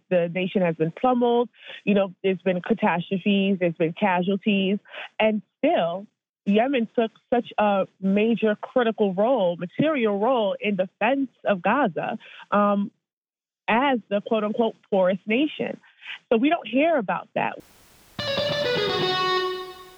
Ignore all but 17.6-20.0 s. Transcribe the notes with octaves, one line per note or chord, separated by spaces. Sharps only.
D5
C#5
D5
D5
B4
G#4
F#4
F#4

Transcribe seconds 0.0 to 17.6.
The nation has been pummeled, you know, there's been catastrophes, there's been casualties, and still, Yemen took such a major critical role, material role in defense of Gaza um, as the quote unquote poorest nation. So we don't hear about that.